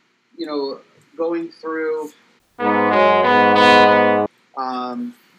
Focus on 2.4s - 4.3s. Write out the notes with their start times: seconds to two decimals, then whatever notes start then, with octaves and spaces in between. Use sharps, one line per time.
2.59 G#2 B3
2.91 F#2 G#3
3.23 G#2 B3
3.55 B3
3.87 B3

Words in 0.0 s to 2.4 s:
you know going through